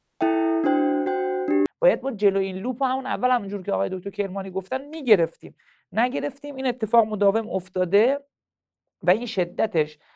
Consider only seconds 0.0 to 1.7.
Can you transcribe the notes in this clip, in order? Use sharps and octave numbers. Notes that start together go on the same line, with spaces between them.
E4 A4 E5 G5
D4 F#4 C5 G5
F#4 C5 G5
D4 G4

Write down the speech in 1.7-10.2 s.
باید ما جلو این loop همون اول همونجور که آقای دکتر کرمانی گفتن می‌گرفتیم. نگرفتیم این اتفاق مداوم افتاده. و این شدتش